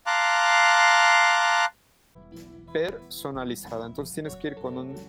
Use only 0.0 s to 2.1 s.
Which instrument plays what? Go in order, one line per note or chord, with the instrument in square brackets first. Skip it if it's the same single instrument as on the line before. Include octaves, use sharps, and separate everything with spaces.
[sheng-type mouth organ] F5 A5 A#5 C6 D6 F#6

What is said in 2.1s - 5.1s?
Personalizada. Entonces tienes que ir con un